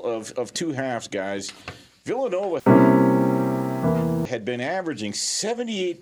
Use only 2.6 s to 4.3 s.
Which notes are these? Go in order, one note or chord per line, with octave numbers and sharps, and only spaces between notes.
C3 G3 A#3 C#4 E4
E2 E3 A#3 E4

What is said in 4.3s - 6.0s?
had been averaging 78